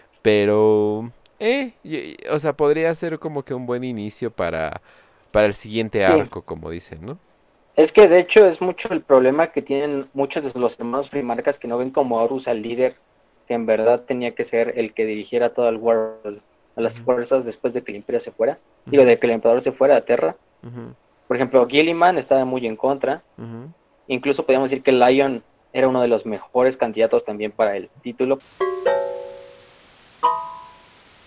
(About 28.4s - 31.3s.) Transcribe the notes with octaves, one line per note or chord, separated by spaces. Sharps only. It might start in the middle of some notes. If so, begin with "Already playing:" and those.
F#4 G4 D5 F5
B4 C#5 E5 G#5 A5 E6
E5 A5 B5 C6 D#6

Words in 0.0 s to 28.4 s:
Pero, eh, o sea, podría ser como que un buen inicio para, para el siguiente arco, como dicen, ¿no? Es que de hecho es mucho el problema que tienen muchos de los hermanos primarcas que no ven como Horus al líder, que en verdad tenía que ser el que dirigiera todo el world, a las fuerzas después de que el imperio se fuera, digo, de que el emperador se fuera a Terra. Por ejemplo, Gilliman estaba muy en contra. Incluso podríamos decir que Lion era uno de los mejores candidatos también para el título,